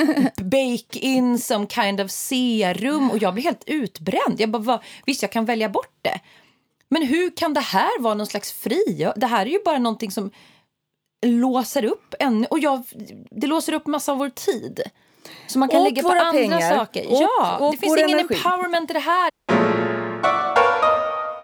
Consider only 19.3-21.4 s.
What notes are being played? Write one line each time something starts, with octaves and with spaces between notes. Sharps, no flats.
A#2 F3 F#3 G#3 A3
D5 E5 F#5 C#6
A#4 B4 C#5 F5 G5 A5
D#5 D#6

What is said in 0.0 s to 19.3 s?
bake in some kind of serum och jag blir helt utbränd. Jag bara, vad? visst, jag kan välja bort det. Men hur kan det här vara någon slags fri? Det här är ju bara någonting som låser upp en, och jag, det låser upp massa av vår tid. Så man kan och lägga på andra pengar. saker. Och, ja, och det finns ingen energi. empowerment i det här.